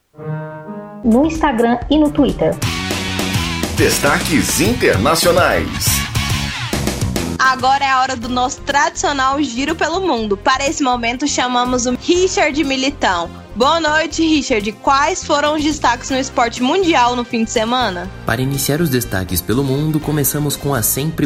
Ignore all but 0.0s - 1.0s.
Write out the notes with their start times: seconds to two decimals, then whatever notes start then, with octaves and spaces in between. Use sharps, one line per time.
0.18 D#3
0.67 G#3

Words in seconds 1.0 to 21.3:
no Instagram e no Twitter. Destaques Internacionais. Agora é a hora do nosso tradicional giro pelo mundo. Para esse momento, chamamos o Richard Militão. Boa noite, Richard. Quais foram os destaques no esporte mundial no fim de semana? Para iniciar os destaques pelo mundo, começamos com a sempre